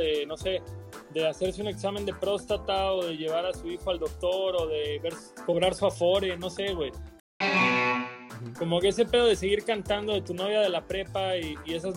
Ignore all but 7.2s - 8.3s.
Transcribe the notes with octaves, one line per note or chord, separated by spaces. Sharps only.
G3
C#4
F#3
B2